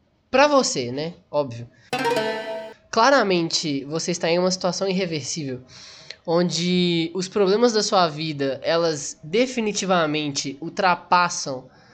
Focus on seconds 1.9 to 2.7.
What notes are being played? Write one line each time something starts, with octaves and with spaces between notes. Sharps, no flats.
B3
C4
A#4
B4
A3